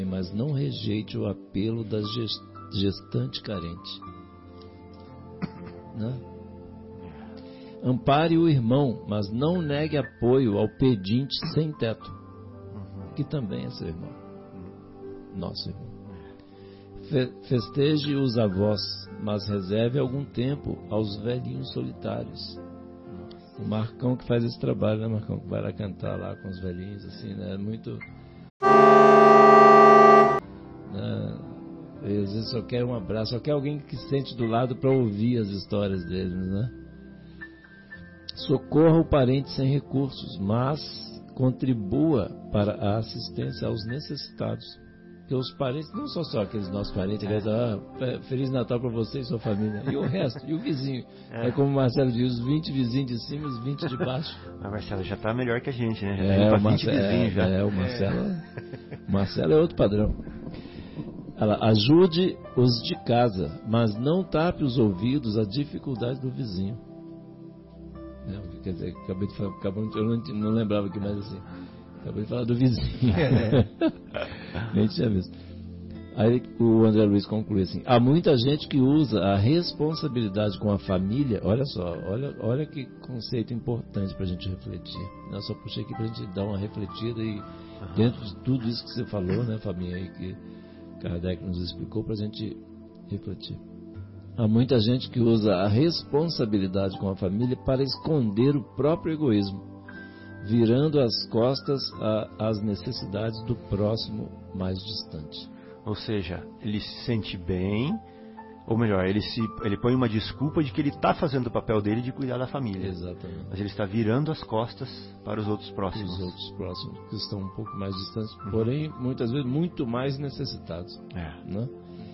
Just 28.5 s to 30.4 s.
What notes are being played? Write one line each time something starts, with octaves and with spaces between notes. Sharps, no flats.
D2 C#3 G4